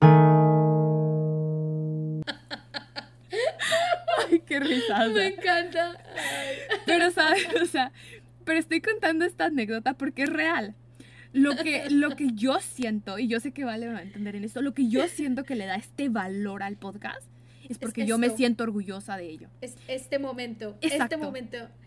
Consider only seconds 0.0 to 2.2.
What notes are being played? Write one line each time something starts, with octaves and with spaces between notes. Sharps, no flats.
D#3 A3 G#5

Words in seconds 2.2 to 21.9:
Ay, qué risa. Me encanta. Pero, ¿sabes? O sea, pero estoy contando esta anécdota porque es real. Lo que, lo que yo siento, y yo sé que Vale va a entender en esto, lo que yo siento que le da este valor al podcast es porque yo me siento orgullosa de ello. Es este momento, este momento.